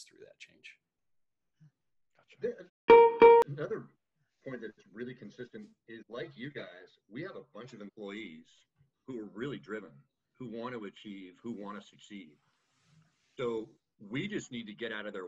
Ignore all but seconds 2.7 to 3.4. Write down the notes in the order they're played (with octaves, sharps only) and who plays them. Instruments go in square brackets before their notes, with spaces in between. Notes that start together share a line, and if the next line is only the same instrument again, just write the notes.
[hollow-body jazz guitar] A#4
A#4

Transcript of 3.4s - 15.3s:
Another point that's really consistent is like you guys, we have a bunch of employees who are really driven, who want to achieve, who want to succeed. So we just need to get out of their